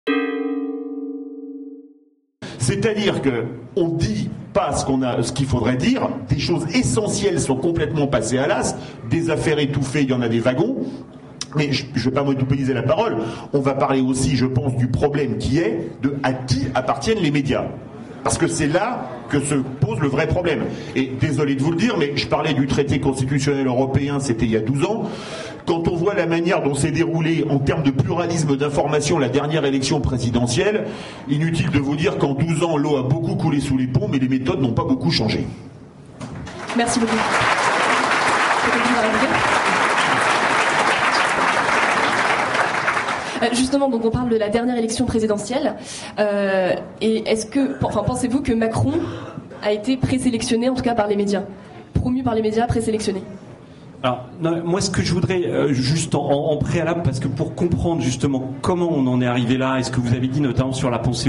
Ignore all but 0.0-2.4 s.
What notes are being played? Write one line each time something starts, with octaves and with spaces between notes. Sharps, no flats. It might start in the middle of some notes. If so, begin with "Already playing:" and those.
C#4 D4 G4 A4 A#4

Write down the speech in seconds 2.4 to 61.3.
C'est-à-dire que on dit pas ce qu'on a, ce qu'il faudrait dire. Des choses essentielles sont complètement passées à l'as. Des affaires étouffées, il y en a des wagons. Mais je ne vais pas monopoliser la parole. On va parler aussi, je pense, du problème qui est de à qui appartiennent les médias. Parce que c'est là que se pose le vrai problème. Et désolé de vous le dire, mais je parlais du traité constitutionnel européen, c'était il y a 12 ans. Quand on voit la manière dont s'est déroulée en termes de pluralisme d'information la dernière élection présidentielle, inutile de vous dire qu'en 12 ans, l'eau a beaucoup coulé sous les ponts, mais les méthodes n'ont pas beaucoup changé. Merci beaucoup. justement, donc on parle de la dernière élection présidentielle. et est-ce que, pensez-vous que Macron a été présélectionné, en tout cas par les médias, promu par les médias, présélectionné? Alors, moi, ce que je voudrais, euh, juste en, préalable, parce que pour comprendre justement comment on en est arrivé là, et ce que vous avez dit notamment sur la pensée